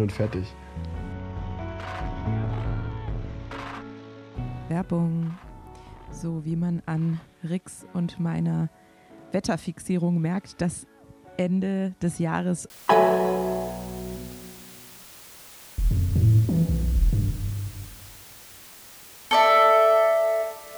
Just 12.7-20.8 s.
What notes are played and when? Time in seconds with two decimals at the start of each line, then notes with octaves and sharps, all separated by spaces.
12.89 B1 F#3 A4 E5 G#5 B5
15.78 E1
15.91 F2
16.16 A2
16.49 E3
16.69 B1
16.95 E1
17.13 G2
19.31 A4 D5 E5